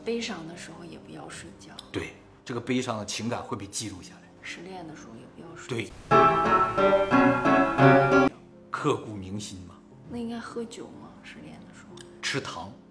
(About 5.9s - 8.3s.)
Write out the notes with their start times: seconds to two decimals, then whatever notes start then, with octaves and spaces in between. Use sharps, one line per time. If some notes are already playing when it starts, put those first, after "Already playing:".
6.11 E3 A3 E4 G4
6.44 A2 F#3 A3
6.78 G3 D4 G4
7.11 B2 F#3 C#4
7.45 F#3 A3 C#4 E4
7.78 C#3 F#3 C#4 G4
8.12 C#4 G4